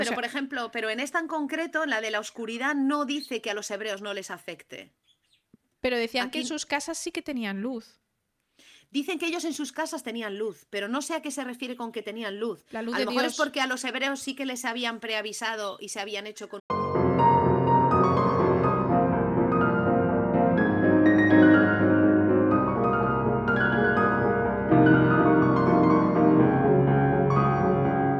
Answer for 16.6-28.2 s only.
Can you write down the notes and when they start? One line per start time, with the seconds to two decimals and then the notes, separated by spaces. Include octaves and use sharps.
16.70 F#1 C6
16.95 F2 C3 F#3
17.18 F#1 A#5
17.42 F2 C3 F#3
17.67 F#1 A#5
17.91 F2 C3 F#3 D#6
18.03 C#6
18.16 F#1 C6
18.29 C#6
18.40 F2 C3 F#3
18.64 C2 D#6
18.88 A#2 F3 C4
19.12 C2
19.36 A#2 F3 C4
19.52 D#6
19.60 C2 F6
19.86 A#2 F3 C4
20.09 C2
20.34 A#2 F3 C4
20.57 G#2 G#6
20.82 F#3 C4 D#4
21.06 G#2 A#6
21.18 A#6
21.30 F#3 C4 D#4 G#6
21.42 F#6
21.54 G#2 F6
21.79 F#3 C4 D#4
22.03 G#2
22.28 F#3 C4 D#4
22.51 C2 D#6
22.68 C#6
22.76 A#2 G#3
22.84 D#6
22.93 F6
23.00 C2 D#6
23.24 A#2 G#3
23.48 C2 F6
23.56 G#6
23.60 F#6
23.72 A#2 G#6
23.77 G#3
23.84 F#6
23.97 C2 D#6
24.21 A#2 G#3
24.45 C2
24.69 C3 F3 A#3 D#4
24.86 F#6
24.93 C2 F6
25.10 D#6
25.17 C3 F3 A#3 D#4
25.26 C#6
25.42 C2 C#6
25.56 C6
25.66 C3 F3 A#3 D#4 C#6
25.83 C6
25.90 C2 C#6
26.15 C3 F3 A#3 D#4
26.39 C#2
26.63 C#3 F#3
26.87 C#2
27.12 C#3 F#3
27.30 C#6
27.36 C#2 D#6
27.60 C#3 F#3
27.85 C#2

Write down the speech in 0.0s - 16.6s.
No, pero por ejemplo, pero en esta en concreto, la de la oscuridad no dice que a los hebreos no les afecte. Pero decían que en sus casas sí que tenían luz. Dicen que ellos en sus casas tenían luz, pero no sé a qué se refiere con que tenían luz. La luz a lo mejor Dios. es porque a los hebreos sí que les habían preavisado y se habían hecho con